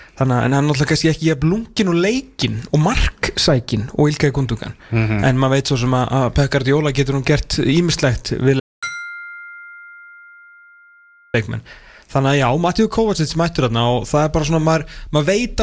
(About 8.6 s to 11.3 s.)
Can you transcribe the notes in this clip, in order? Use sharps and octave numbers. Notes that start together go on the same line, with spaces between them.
F6 C7